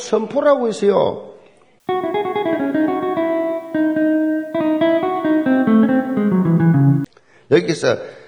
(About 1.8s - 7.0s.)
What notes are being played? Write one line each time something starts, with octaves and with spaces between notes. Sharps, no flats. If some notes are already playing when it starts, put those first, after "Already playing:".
F#4
E4
G#4
F#4
G#4
E4
D#4
C#4
D#4
F#4
F#4
E4
D#4
D#4
E4
D#4
E4
F#4
D#4
C4
A3
C#4
C4
G#3
F#3
E3
E3
C#3